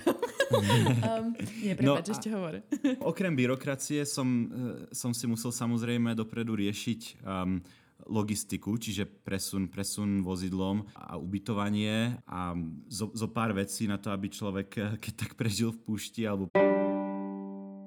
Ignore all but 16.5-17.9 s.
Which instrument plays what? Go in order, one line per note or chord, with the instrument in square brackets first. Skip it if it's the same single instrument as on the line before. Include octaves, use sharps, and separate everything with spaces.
[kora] G3 D4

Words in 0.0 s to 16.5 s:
um, nie, prepáč, no, ešte hovor. okrem byrokracie som, eh, som si musel samozrejme dopredu riešiť um, logistiku, čiže presun, presun vozidlom a ubytovanie a zo, zo pár vecí na to, aby človek, eh, keď tak prežil v púšti, alebo